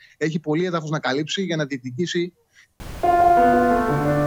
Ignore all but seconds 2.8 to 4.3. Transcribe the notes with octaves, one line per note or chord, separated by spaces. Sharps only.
F4
F4
B3
F4
A3
D3
D4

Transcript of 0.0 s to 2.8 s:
Έχει πολύ έδαφος να καλύψει για να διεκδικήσει